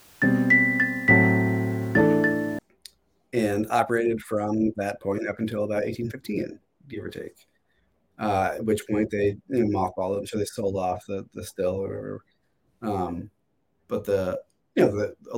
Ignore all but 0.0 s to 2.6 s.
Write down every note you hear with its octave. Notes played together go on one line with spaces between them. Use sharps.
B2 G3 C4 A6
B6
A6
A2 F#3 C4 F#4 A4 B6
E3 A3 D4 A4 A6
A6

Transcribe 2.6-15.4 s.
and operated from that point up until about 1815, give or take. Uh, at which point they you know, mothballed it. Sure they sold off the, the still or whatever. Um, but the you know, the, a